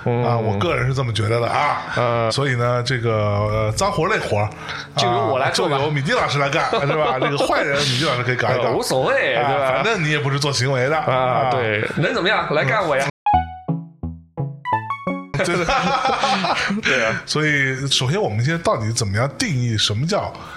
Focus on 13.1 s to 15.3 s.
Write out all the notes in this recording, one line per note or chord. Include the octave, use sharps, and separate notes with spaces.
G#5
E2 F#5
C#3 E3
E2
C#3 E3
B5
A2 A5
C#6
F#3 C#4 C#6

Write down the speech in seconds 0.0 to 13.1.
啊，我个人是这么觉得的啊，呃，所以呢，这个脏活累活就由我来做就由米蒂老师来干，是吧？这个坏人米蒂老师可以搞一搞，无所谓，对吧？反正你也不是做行为的啊，对，能怎么样？来干我呀！